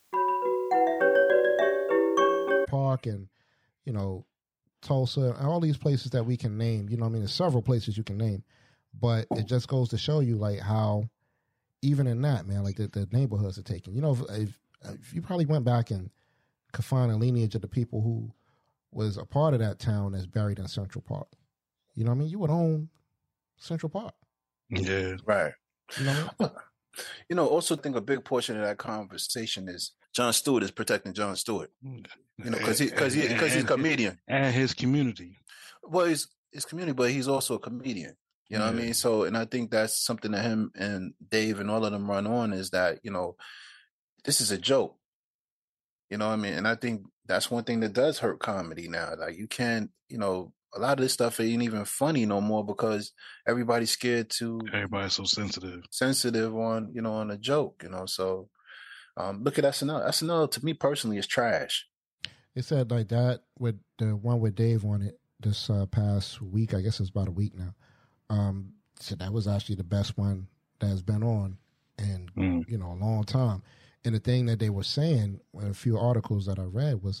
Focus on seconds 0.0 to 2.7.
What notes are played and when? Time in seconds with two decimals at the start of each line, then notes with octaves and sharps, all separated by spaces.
0.13 F#4 C#5 B5
0.28 B5
0.42 F#4 B4
0.71 E4 B4 F#5
0.87 E5
1.00 C#4 G4 B4 C#5
1.15 C#5
1.30 F#4 B4 D5
1.44 D5
1.59 D4 G4 C#5 E5
1.89 E4 G4 B4
2.17 D4 G4 C#5 C#6
2.47 C#4 G4 C#5